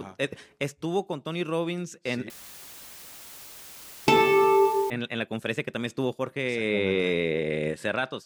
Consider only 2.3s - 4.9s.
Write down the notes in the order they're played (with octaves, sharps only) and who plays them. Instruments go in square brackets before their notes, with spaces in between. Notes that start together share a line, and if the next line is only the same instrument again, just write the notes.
[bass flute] G4 [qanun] A4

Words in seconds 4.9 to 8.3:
en- en la conferencia que también estuvo Jorge Cerratos.